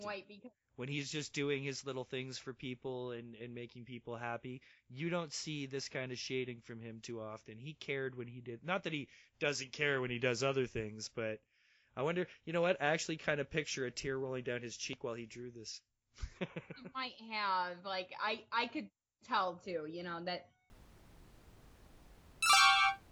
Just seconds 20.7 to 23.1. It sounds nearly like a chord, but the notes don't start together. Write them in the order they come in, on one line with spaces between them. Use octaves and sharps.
E6 F6 D6 G5 C#6